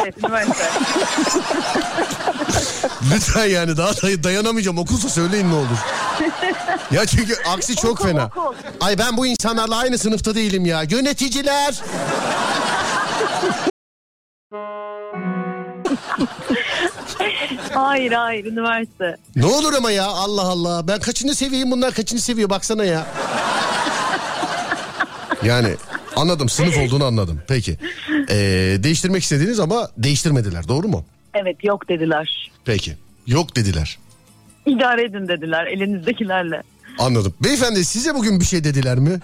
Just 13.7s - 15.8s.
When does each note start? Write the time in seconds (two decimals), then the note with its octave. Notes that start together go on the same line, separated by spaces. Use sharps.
14.53 G#3
15.13 F3 F#3 B3 F#4